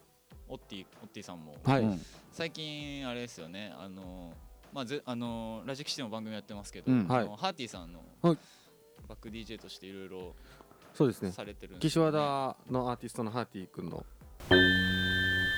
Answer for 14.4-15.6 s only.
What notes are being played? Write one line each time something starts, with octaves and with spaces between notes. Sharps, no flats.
F#2 G6 A6 G7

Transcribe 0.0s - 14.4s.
オッティオッティさんも。はい、うん。最近あれですよねあのまあぜあのラジキシでも番組やってますけど、うん。あのハーティさんのはい。バック DJ としていろいろ そうですね。されてるんです岸和田のアーティストのハーティー君の